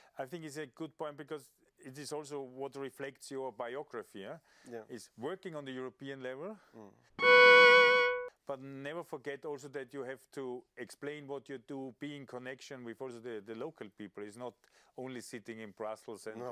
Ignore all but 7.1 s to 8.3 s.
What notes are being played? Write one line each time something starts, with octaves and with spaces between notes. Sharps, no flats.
B4 C#6